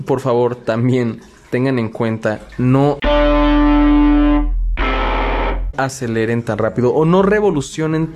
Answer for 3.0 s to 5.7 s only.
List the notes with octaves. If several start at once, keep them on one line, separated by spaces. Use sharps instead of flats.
E1 D3 D4
F1 C#2 C4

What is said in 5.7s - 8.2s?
aceleren tan rápido o no revolucionen